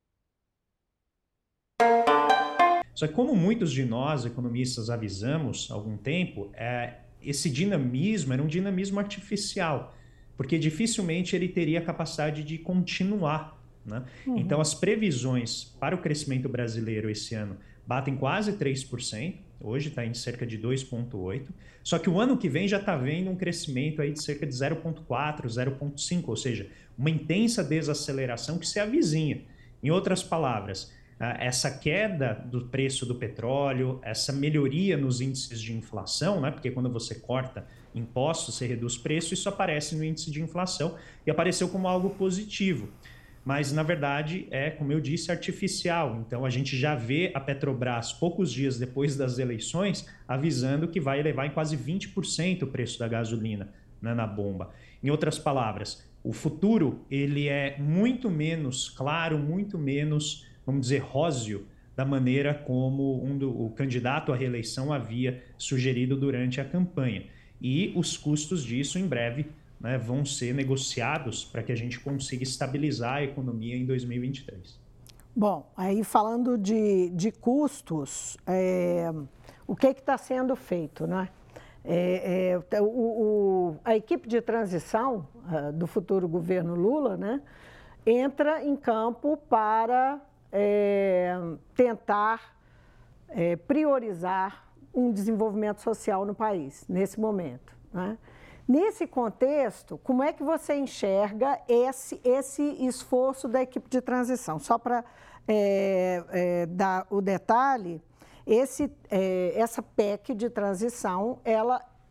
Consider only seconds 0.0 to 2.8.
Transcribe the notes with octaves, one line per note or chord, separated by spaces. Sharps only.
A#3
D3
G5
F4